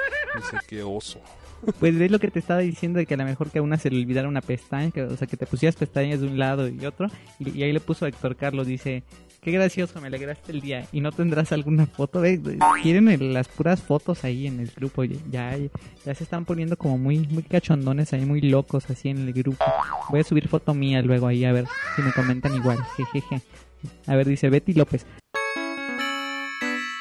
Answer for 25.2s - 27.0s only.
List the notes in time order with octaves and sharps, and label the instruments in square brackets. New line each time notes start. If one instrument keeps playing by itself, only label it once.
[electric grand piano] A4 C#5 [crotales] C#6 G#6 C#7
[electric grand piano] C#4 E4
C#4
B3
[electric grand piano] C#4 [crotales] E6 A6 D7 F#7
[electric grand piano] B3 D4 [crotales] G#6 B6 E7